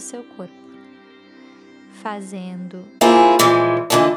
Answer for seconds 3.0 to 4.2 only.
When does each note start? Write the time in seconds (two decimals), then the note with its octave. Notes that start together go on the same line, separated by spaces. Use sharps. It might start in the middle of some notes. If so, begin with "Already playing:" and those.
3.01 A#3 C4 E4 F4 G#4
3.39 A#2 E3 F3 G#3
3.90 A#2 D3 E3 D#5 A5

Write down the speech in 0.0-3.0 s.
seu corpo, fazendo